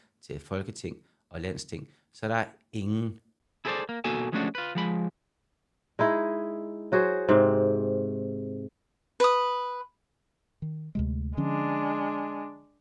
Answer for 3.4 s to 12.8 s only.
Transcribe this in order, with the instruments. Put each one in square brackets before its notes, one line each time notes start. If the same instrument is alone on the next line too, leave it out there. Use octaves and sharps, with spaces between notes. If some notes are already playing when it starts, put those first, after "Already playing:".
[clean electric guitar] E4 G#4 A4 B4 C5 D5
A#3
B2 A#3 F#4 A4 G#5 A5
F3 G#3 A3 C#4 D4 F#4
F4 B4
F3 G#3 B5
[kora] G#3 D#4 E4 G#4
F#3 F#4 G#4 C5
G#2 C3 C4
[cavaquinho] B4 D#6
[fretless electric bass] D#3
D2 C3 G#3
[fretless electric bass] D3 F3 C#4 [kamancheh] G#3 D4